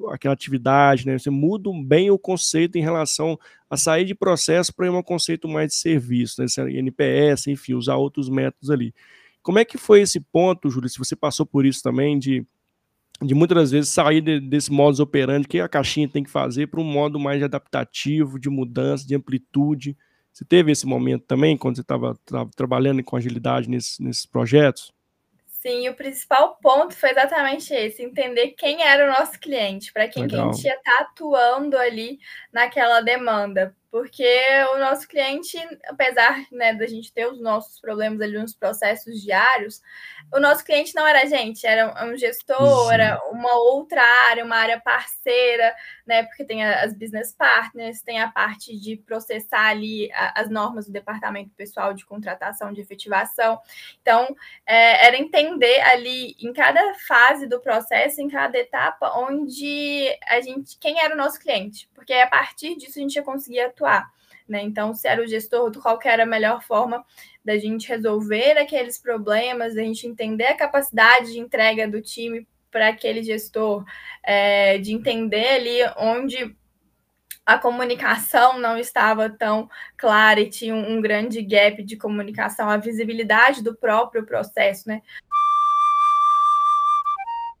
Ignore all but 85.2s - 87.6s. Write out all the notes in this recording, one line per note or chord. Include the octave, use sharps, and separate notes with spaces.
D6
D6
G5
A#5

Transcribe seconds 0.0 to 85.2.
aquela atividade, né? Você muda bem o conceito em relação a sair de processo para um conceito mais de serviço, né? NPS, enfim, usar outros métodos ali. Como é que foi esse ponto, Júlio? Se você passou por isso também, de, de muitas das vezes sair de, desse modus operandi que a caixinha tem que fazer para um modo mais adaptativo, de mudança, de amplitude. Você teve esse momento também, quando você estava trabalhando com agilidade nesses projetos? Sim, o principal ponto foi exatamente esse: entender quem era o nosso cliente, para quem, quem a gente ia estar tá atuando ali naquela demanda porque o nosso cliente, apesar né, da gente ter os nossos problemas ali nos processos diários, o nosso cliente não era a gente, era um gestor, era uma outra área, uma área parceira, né? Porque tem as business partners, tem a parte de processar ali as normas do departamento pessoal de contratação, de efetivação. Então, é, era entender ali em cada fase do processo, em cada etapa, onde a gente, quem era o nosso cliente, porque a partir disso a gente ia conseguir atuar. Né? Então, se era o gestor, qual era a melhor forma da gente resolver aqueles problemas, da gente entender a capacidade de entrega do time para aquele gestor, é, de entender ali onde a comunicação não estava tão clara e tinha um, um, grande gap de comunicação, a visibilidade do próprio processo, né?